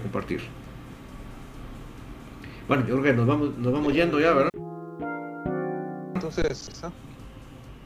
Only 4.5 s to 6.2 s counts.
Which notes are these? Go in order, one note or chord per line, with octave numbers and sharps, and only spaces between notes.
E3 F4 G#4
D4 A#4 F5
D#3 F#3 C4 F#4 D5 F#5